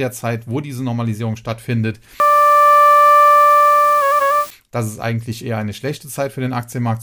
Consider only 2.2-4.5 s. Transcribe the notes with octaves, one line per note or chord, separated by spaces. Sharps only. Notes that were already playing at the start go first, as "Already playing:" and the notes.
Already playing: D5
C#5
D5
C#5
D5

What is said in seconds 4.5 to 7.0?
das ist eigentlich eher eine schlechte Zeit für den Aktienmarkt.